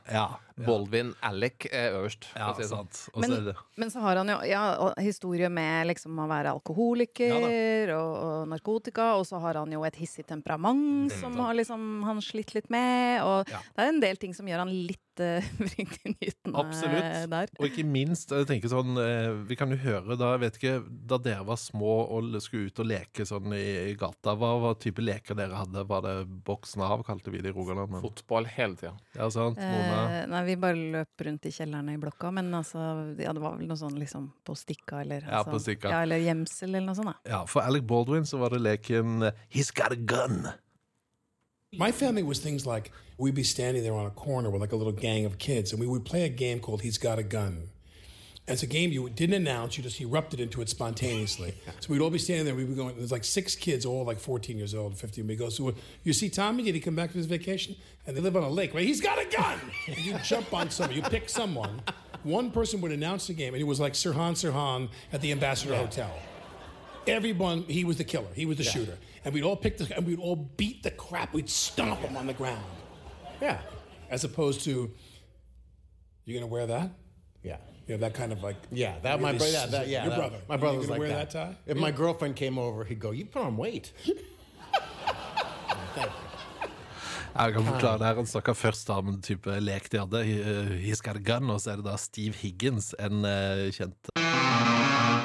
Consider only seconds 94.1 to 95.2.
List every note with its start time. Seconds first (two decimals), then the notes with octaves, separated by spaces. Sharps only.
94.17 E3
94.33 C3
94.49 A#2
94.65 A#2
94.76 C3
94.81 C#3
94.96 A#2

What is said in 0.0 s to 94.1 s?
ja, Baldwin, Alec er øverst. ja, si sånn. sant. Men, er men så har han jo ja, historie med liksom å være alkoholiker og, og narkotika, og så har han jo et hissig temperament som har liksom han slitt litt med, og Ja. det er en del ting som gjør han litt uh, fryktinngytende Absolutt. der. Og ikke minst, jeg tenker sånn eh, Vi kan jo høre da, jeg vet ikke, da dere var små og skulle ut og leke sånn i, i gata, hva var type leker dere hadde? Var det boksen av, kalte vi det i Rogaland? Men, Fotball hele tida. ja, sant? Eh, nei, vi bare løp rundt i kjellerne i blokka, men altså Ja, det var vel noe sånn liksom på stikka eller Ja, altså, på stikka. Ja, eller gjemsel eller noe sånt, da. Ja, for Alec Baldwin så var det leken eh, He's got a gun. My family was things like we'd be standing there on a corner with like a little gang of kids, and we would play a game called He's Got a Gun. And it's a game you didn't announce, you just erupted into it spontaneously. so we'd all be standing there, we'd be going, there's like six kids, all like 14 years old, 15. We go, so you see Tommy, did he come back from his vacation? And they live on a lake, right? He's got a gun! And you jump on someone, you pick someone. One person would announce the game, and it was like Sirhan Sirhan at the Ambassador Hotel. Everyone, he was the killer. He was the shooter. And we'd all pick the, and we'd all beat the crap. We'd stomp them on the ground. Yeah. As opposed to, you gonna wear that? Yeah. You know, that kind of like. Yeah, that my brother. Yeah, that, yeah, Your that- brother. My brother you gonna like wear that. that, tie? If my girlfriend came over, he'd go, "You put on weight." Jeg kan forklare det her, Han snakka først om en type lek de hadde, He- eh, He's Got a Gun, og så er det da Steve Higgins, en eh, kjent